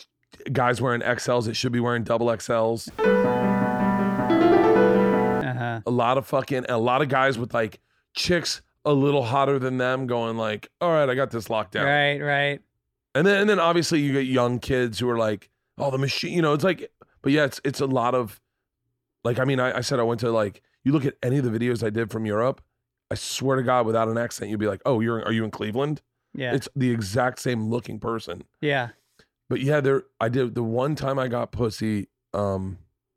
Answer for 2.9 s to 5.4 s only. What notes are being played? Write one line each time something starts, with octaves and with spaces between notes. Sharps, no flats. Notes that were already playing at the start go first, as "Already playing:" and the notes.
A4
G3 B4
B2
G3
B2
G3
G3
B2
E4
B2 F4
B2 G4
A4
G3 B4
G3
B2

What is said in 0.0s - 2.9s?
guys wearing XLs that should be wearing double XLs.